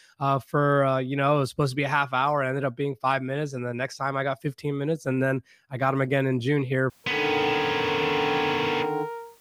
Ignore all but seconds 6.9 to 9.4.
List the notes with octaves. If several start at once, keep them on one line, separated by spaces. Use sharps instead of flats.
D3 D#3 B3 C#4 A#4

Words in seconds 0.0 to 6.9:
uh, for, uh, you know, it was supposed to be a half hour. It ended up being five minutes. And the next time I got 15 minutes. And then I got him again in June here